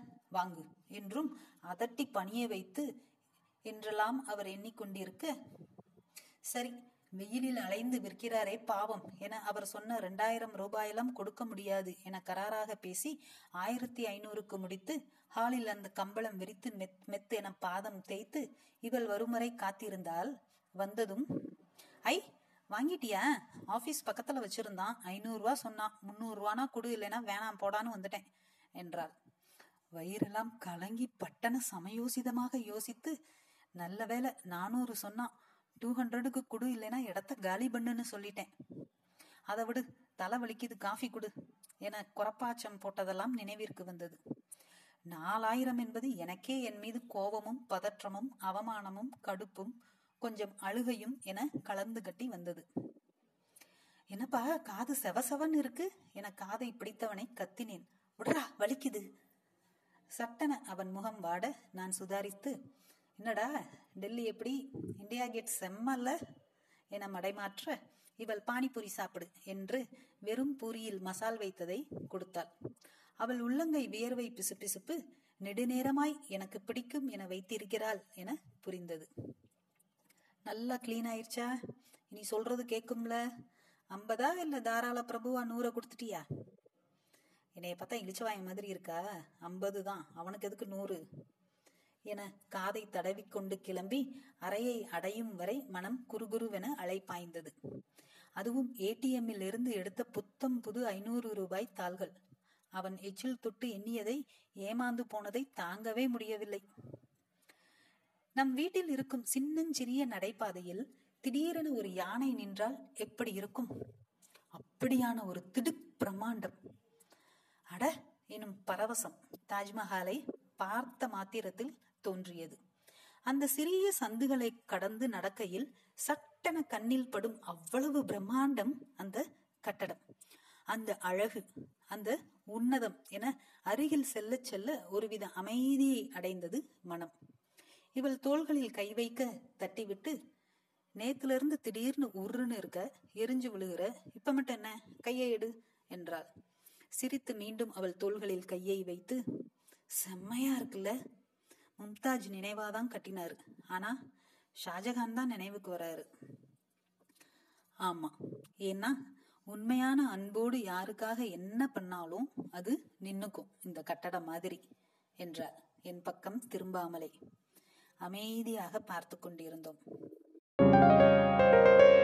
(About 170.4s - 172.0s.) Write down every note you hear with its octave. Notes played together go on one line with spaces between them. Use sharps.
F2 C#3 G3 C#5
G5
F5
D#5
C#5
C5
A#4
C5
C#5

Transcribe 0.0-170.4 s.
வாங்கு என்றும் அதட்டி பணிய வைத்து என்றெல்லாம் அவர் எண்ணிக்கொண்டிருக்க சரி வெயிலில் அலைந்து விற்கிறாரே பாவம் என அவர் சொன்ன இரண்டாயிரம் ரூபாயெல்லாம் கொடுக்க முடியாது என கராராக பேசி ஆயிரத்தி ஐநூறுக்கு முடித்து ஹாலில் அந்த கம்பளம் விரித்து மெத் மெத்து என பாதம் தேய்த்து இவள் வருமுறை காத்திருந்தால் வந்ததும் ஐ வாங்கிட்டியா? ஆபீஸ் பக்கத்துல வச்சிருந்தான். ஐநூறுரூவா சொன்னான். முந்நூறு கொடு இல்லைன்னா வேணாம் போடான்னு வந்துட்டேன் என்றாள். வயிறெல்லாம் கலங்கி பட்டன சமயோசிதமாக யோசித்து நல்ல வேலை நானூறு சொன்னான். டூ ஹண்ட்ரடுக்கு கொடு இல்லைன்னா இடத்த காலி பண்ணுன்னு சொல்லிட்டேன். அதை விடு தலை வலிக்குது காஃபி கொடு என குறப்பாச்சம் போட்டதெல்லாம் நினைவிற்கு வந்தது. நாலாயிரம் என்பது எனக்கே என் மீது கோபமும் பதற்றமும் அவமானமும் கடுப்பும் கொஞ்சம் அழுகையும் என கலந்து கட்டி வந்தது. என்னப்பா காது செவசவன் இருக்கு. என காதை பிடித்தவனை கத்தினேன். உடரா வலிக்குது சட்டன அவன் முகம் வாட நான் சுதாரித்து என்னடா டெல்லி எப்படி? இந்தியா கேட் செம்மல்ல என மடைமாற்ற இவள் பானிபூரி சாப்பிடு என்று வெறும் பூரியில் மசால் வைத்ததை கொடுத்தாள். அவள் உள்ளங்கை வியர்வை பிசுபிசுப்பு நெடுநேரமாய் எனக்கு பிடிக்கும் என வைத்திருக்கிறாள் என புரிந்தது. நல்லா கிளீன் ஆயிருச்சா? இனி சொல்றது கேக்கும்ல. ஐம்பதா இல்ல தாராள பிரபுவா நூற கொடுத்துட்டியா? என்னைய பார்த்தா இழிச்சவாய மாதிரி இருக்கா? ஐம்பது தான் அவனுக்கு எதுக்கு நூறு? என காதை தடவிக்கொண்டு கிளம்பி அறையை அடையும் வரை மனம் குறுகுருவென அலைப்பாய்ந்தது. அதுவும் ஏடிஎம்மில் இருந்து எடுத்த புத்தம் புது ஐநூறு ரூபாய் தாள்கள். அவன் எச்சில் தொட்டு எண்ணியதை ஏமாந்து போனதை தாங்கவே முடியவில்லை. நம் வீட்டில் இருக்கும் சின்னஞ்சிறிய நடைபாதையில் திடீரென ஒரு யானை நின்றால் எப்படி இருக்கும்? அப்படியான ஒரு திடுக் பிரம்மாண்டம். அட எனும் பரவசம் தாஜ்மஹாலை பார்த்த மாத்திரத்தில் தோன்றியது. அந்த சிறிய சந்துகளை கடந்து நடக்கையில் சட்டென கண்ணில் படும் அவ்வளவு பிரம்மாண்டம் அந்த கட்டடம். அந்த அழகு அந்த உன்னதம் என அருகில் செல்ல செல்ல ஒருவித அமைதியை அடைந்தது மனம். இவள் தோள்களில் கை வைக்க தட்டிவிட்டு நேத்துல இருந்து திடீர்னு உருன்னு இருக்க எரிஞ்சு விழுகிற இப்ப மட்டும் என்ன? கையை எடு என்றாள். சிரித்து மீண்டும் அவள் தோள்களில் கையை வைத்து செம்மையா இருக்குல்ல. மும்தாஜ் நினைவாதான் கட்டினாரு. ஆனா ஷாஜகான் தான் நினைவுக்கு வராரு. ஆமா. ஏன்னா உண்மையான அன்போடு யாருக்காக என்ன பண்ணாலும் அது நின்னுக்கும் இந்த கட்டடம் மாதிரி என்றார். என் பக்கம் திரும்பாமலே. அமைதியாக பார்த்து கொண்டிருந்தோம்.